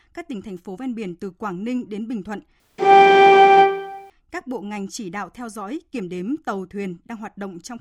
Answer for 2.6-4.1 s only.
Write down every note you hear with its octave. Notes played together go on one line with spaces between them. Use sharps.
G4 G5